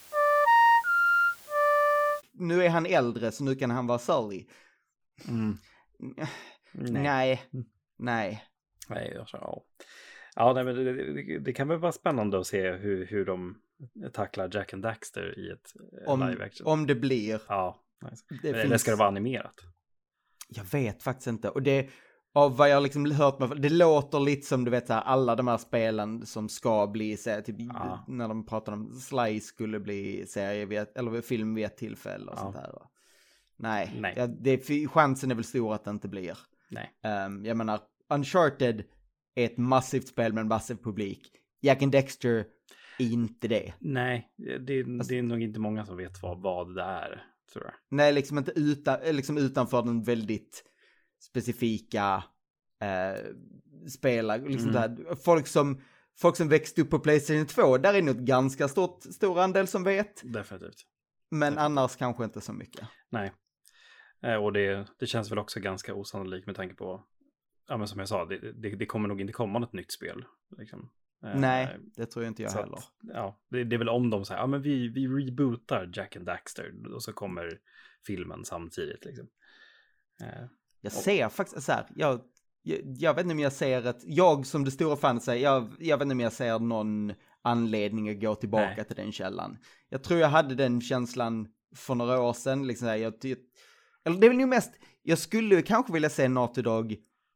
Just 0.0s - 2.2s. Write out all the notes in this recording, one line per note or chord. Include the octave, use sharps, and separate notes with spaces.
D5
A#5
F6
D5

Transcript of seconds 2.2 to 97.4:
nu är han äldre så nu kan han vara Sully. Mm. Nej. Nej. Mm. Nej. Nej, jag tror, ja. Ja, nej, men det, det, det kan väl vara spännande att se hur, hur de tacklar Jack and Daxter i ett eh, Om, live action. om det blir. Ja, nice. Det Eller finns- ska det vara animerat? Jag vet faktiskt inte. Och det, av vad jag liksom hört mig, det låter lite som du vet så här, alla de här spelen som ska bli, här, typ Ja. när de pratar om Sly skulle bli serie vid eller film vid ett tillfälle och Ja. sånt där. va. Nej, Nej. Ja, det, chansen är väl stor att det inte blir. Nej. Um, jag menar, Uncharted är ett massivt spel med en massiv publik. Jack and Dexter är inte det. Nej, det, det är nog inte många som vet vad, vad det är, tror jag. Nej, liksom inte utan, liksom utanför den väldigt specifika eh, spela, liksom Mm. där. Folk som, folk som växte upp på Playstation 2, där är nog ett ganska stort, stor andel som vet. Definitivt. Men Definitivt. annars kanske inte så mycket. Nej. Eh, Och det, det känns väl också ganska osannolikt med tanke på, ja men som jag sa, det, det, det kommer nog inte komma något nytt spel. Liksom. Eh, Nej, det tror jag inte jag så heller. att, ja, det, det är väl om de säger, ja men vi, vi rebootar Jack and Daxter och så kommer filmen samtidigt liksom. Jag ser faktiskt så här, jag, jag, jag vet inte om jag ser ett, jag som det stora fanet säger, jag, jag vet inte om jag ser någon anledning att gå tillbaka Nej. till den källan. Jag tror jag hade den känslan för några år sedan, liksom här, jag, jag, eller det är väl nog mest, jag skulle kanske vilja se Naughty Dog